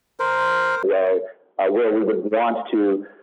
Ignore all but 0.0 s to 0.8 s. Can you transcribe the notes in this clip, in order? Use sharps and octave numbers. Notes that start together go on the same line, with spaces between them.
A#4 C5